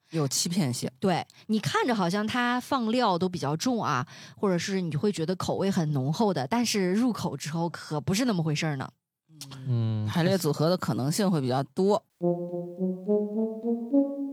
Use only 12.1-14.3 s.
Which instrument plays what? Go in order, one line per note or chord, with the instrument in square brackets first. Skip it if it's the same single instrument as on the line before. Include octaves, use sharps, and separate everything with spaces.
[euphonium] F3
F3
F#3
G#3
A3
A#3
C#4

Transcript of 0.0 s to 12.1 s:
有欺骗性，对你看着好像它放料都比较重啊，或者是你会觉得口味很浓厚的，但是入口之后可不是那么回事儿呢。嗯，排列组合的可能性会比较多。